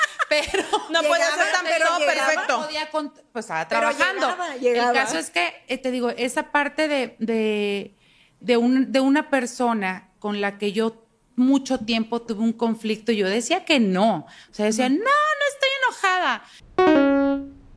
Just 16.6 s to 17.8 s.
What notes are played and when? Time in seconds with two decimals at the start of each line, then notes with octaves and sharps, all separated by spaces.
16.78 F#4
16.87 D#4
16.95 C#4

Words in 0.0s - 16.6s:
pero No podía ser tan pero llegaba, perfecto. podía con- pues estaba trabajando. llegaba, llegaba. El caso es que, eh, te digo, esa parte de, de, de, un, de una persona con la que yo mucho tiempo tuve un conflicto, yo decía que no. O sea, decía, no, no estoy enojada.